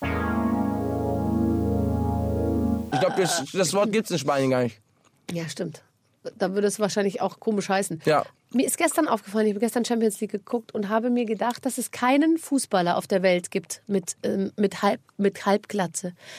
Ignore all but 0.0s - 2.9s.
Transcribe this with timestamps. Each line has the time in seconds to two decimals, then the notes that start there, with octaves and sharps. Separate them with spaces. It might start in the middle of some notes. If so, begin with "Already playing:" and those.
0.02 E2 A2 G#3 A#3 C#4